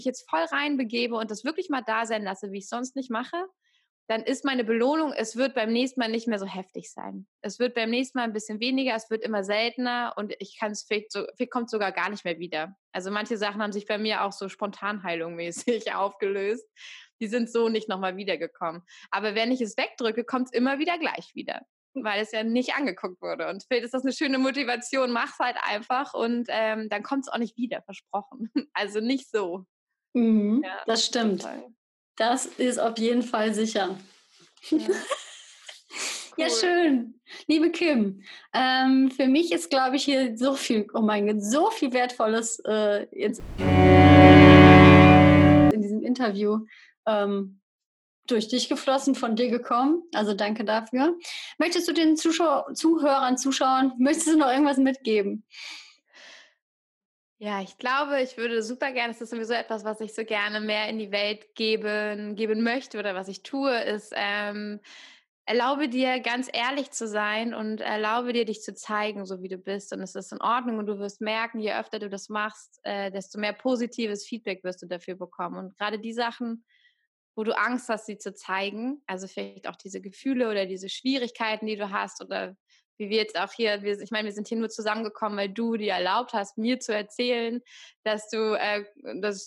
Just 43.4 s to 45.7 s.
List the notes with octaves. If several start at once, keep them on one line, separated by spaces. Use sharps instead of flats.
F#2 D3 F#3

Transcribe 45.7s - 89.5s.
in diesem Interview ähm, durch dich geflossen, von dir gekommen. Also danke dafür. Möchtest du den Zuschau Zuhörern, Zuschauern, möchtest du noch irgendwas mitgeben? Ja, ich glaube, ich würde super gerne, das ist sowieso etwas, was ich so gerne mehr in die Welt geben, geben möchte oder was ich tue, ist, ähm, erlaube dir ganz ehrlich zu sein und erlaube dir, dich zu zeigen, so wie du bist. Und es ist in Ordnung und du wirst merken, je öfter du das machst, äh, desto mehr positives Feedback wirst du dafür bekommen. Und gerade die Sachen, wo du Angst hast, sie zu zeigen. Also vielleicht auch diese Gefühle oder diese Schwierigkeiten, die du hast oder wie wir jetzt auch hier, wir, ich meine, wir sind hier nur zusammengekommen, weil du dir erlaubt hast, mir zu erzählen, dass du, äh, dass,